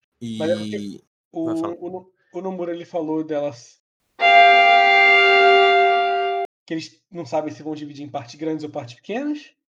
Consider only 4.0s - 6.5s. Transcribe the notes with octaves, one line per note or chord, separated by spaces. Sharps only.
G4 F5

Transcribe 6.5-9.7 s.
que eles não sabem se vão dividir em partes grandes ou partes pequenas,